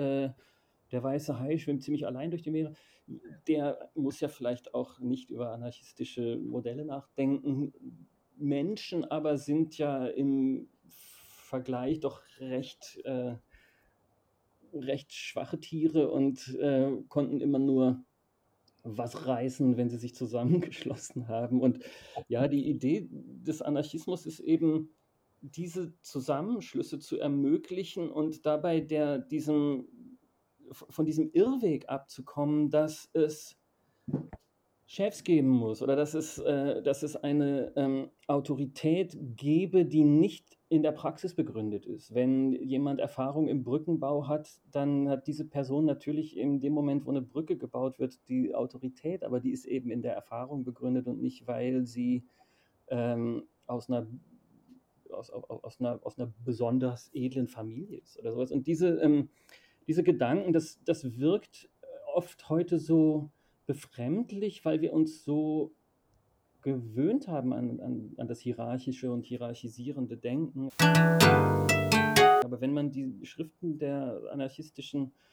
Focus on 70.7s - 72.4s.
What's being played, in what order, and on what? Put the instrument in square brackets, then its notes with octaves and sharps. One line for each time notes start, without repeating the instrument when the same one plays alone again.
[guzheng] E3 D4
E3
G2 D3 A#3 D#4 F4 B4
E5
A3 G5
F#4 G#4 C#5 D#5 F5 F#5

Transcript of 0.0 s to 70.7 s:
äh, der weiße Hai schwimmt ziemlich allein durch die Meere. Der muss ja vielleicht auch nicht über anarchistische Modelle nachdenken. Menschen aber sind ja im Vergleich doch recht, äh, recht schwache Tiere und äh, konnten immer nur was reißen, wenn sie sich zusammengeschlossen haben. Und ja, die Idee des Anarchismus ist eben, diese Zusammenschlüsse zu ermöglichen und dabei der, diesem von diesem Irrweg abzukommen, dass es Chefs geben muss oder dass es, äh, dass es eine ähm, Autorität gebe, die nicht in der Praxis begründet ist. Wenn jemand Erfahrung im Brückenbau hat, dann hat diese Person natürlich in dem Moment, wo eine Brücke gebaut wird, die Autorität, aber die ist eben in der Erfahrung begründet und nicht, weil sie ähm, aus einer aus, aus, einer, aus einer besonders edlen Familie ist oder sowas. Und diese, ähm, diese Gedanken, das, das wirkt oft heute so befremdlich, weil wir uns so gewöhnt haben an, an, an das hierarchische und hierarchisierende Denken.